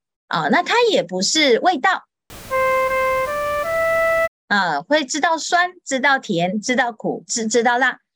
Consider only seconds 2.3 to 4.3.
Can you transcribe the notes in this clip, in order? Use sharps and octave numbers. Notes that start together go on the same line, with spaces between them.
C5
C5
D5
E5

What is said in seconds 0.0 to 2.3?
啊，那它也不是味道。